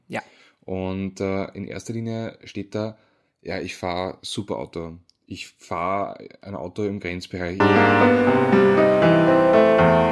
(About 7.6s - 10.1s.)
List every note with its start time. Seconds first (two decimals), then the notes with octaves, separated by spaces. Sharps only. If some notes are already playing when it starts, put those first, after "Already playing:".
Already playing: G#2 G3 D4
7.76 A#3
8.01 B3
8.27 C3
8.52 G3
8.77 D#4
9.02 E3
9.27 C4
9.53 A3
9.78 E2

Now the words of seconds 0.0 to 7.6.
Ja. Und äh, in erster Linie steht da, ja, ich fahre super Auto. Ich fahre ein Auto im Grenzbereich.